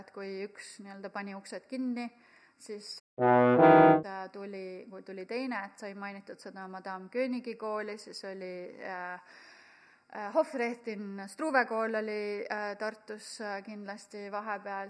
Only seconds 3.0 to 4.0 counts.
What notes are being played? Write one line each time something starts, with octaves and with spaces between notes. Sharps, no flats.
B2
F#2 D#3 E3